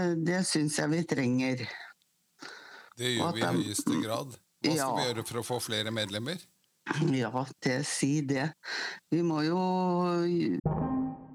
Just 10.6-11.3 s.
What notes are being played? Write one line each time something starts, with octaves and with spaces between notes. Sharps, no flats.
D#3
F3
G#3
C4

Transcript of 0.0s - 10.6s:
det syns jeg vi trenger. Det gjør vi i høyeste grad. Hva skal Ja. vi gjøre for å få flere medlemmer? Ja, det si det. Vi må jo